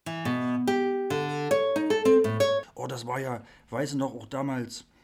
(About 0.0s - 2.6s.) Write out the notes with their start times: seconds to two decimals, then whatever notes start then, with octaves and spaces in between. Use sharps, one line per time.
0.06 E3
0.25 B2
0.67 G4
1.10 D3
1.51 C#5
1.76 D#4
1.90 A4
2.05 C4
2.24 A2
2.40 C#5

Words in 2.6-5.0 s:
Oh, das war ja, weiß ich noch, auch damals